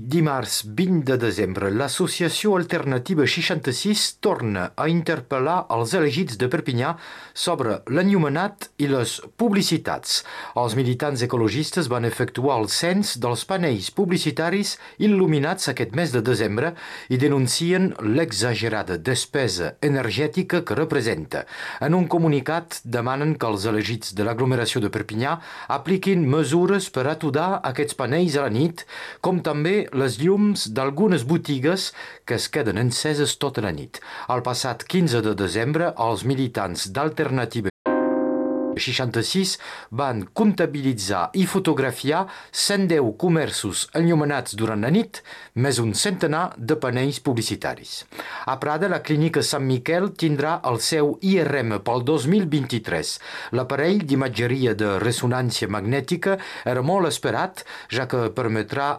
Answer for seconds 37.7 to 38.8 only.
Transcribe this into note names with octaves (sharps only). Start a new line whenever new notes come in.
C4 D4 D#4 F4 F#4 C5